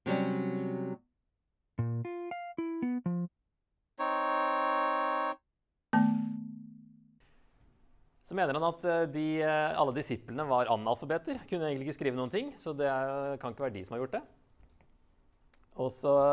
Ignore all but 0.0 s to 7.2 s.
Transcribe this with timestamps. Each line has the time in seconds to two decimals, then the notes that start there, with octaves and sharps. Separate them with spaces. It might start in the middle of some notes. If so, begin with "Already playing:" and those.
0.06 C3 F#3 G3 C#4
1.79 A#2
2.05 F4
2.31 F5
2.58 E4
2.82 B3
3.06 F3
3.99 C4 D#4 C#5
5.93 D#3 A3 B3 A5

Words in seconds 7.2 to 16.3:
Så mener han at eh, de, eh, alle disiplene var analfabeter. Kunne egentlig ikke skrive noen ting, så det kan ikke være de som har gjort det. Og så